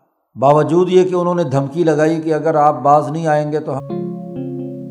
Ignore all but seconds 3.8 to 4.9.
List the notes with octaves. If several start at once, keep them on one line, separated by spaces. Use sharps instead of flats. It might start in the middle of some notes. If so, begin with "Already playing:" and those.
Already playing: C#3 C#5
F3 G#3 F4
C#3 C4
C4